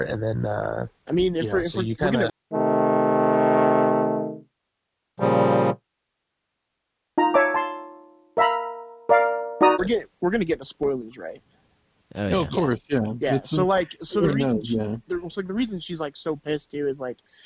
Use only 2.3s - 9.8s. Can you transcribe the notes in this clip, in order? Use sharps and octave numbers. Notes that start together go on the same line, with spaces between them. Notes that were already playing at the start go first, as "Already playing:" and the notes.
C3 D#3 A3
A#2 C#3 F3 G3
D#4 F4 A#5
C#5 E5 A5 D6
A5 C6
A#4 E5 F5 A#5 B5
A#4 D5 F5
D#4 F#4 D5 A#5 D#6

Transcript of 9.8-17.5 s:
we're getting we're gonna get into spoilers, right? Oh, Oh, of course, yeah. Yeah. It's- So like, so the yeah, reason, she, yeah. the, so like the reason she's like so pissed too is like